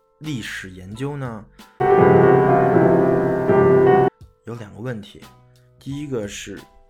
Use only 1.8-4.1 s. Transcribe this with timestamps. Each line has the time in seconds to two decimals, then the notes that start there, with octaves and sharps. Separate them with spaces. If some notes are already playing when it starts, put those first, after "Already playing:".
Already playing: C#2 C3 F#4 G4 A4
1.90 G4
1.98 C#2 C3 F3 G#4
2.23 F#4
2.48 F4
2.72 C#2 C3 F3 E4
3.48 C#2 C3 F3 G4
3.86 F#4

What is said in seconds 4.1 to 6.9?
有两个问题，第一个是